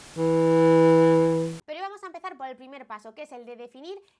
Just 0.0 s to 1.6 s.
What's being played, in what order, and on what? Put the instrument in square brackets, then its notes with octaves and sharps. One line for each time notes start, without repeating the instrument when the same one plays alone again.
[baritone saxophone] E3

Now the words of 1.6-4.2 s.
Pero vamos a empezar por el primer paso, que es el de definir